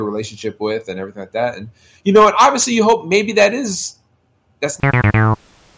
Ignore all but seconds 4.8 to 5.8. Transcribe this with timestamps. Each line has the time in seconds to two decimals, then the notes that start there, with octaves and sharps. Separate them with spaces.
4.83 C#3
4.93 B2
5.04 G#2
5.14 A2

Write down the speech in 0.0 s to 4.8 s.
relationship with and everything like that. And you know, and obviously you hope maybe that is that's